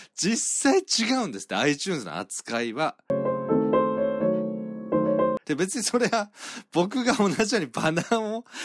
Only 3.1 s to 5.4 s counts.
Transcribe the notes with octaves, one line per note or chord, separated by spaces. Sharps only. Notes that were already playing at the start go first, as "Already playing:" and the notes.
Already playing: C#3 F#3 A3 C4 C5 C#5
C5
D#3 A3 C4 A4
C5
C#5
D#3 F#3 A3 C#5
D#3 F#3 A3 C5
C#5
C5